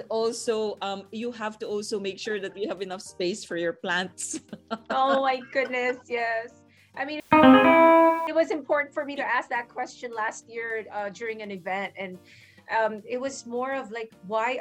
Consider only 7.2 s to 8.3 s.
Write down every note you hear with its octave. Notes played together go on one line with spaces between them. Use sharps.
D#4
C4
G#4
E4